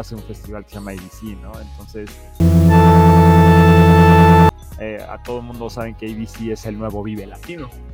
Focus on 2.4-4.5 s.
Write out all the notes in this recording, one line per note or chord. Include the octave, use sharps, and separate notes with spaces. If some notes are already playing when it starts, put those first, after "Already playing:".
Already playing: F2 E3
A4 A5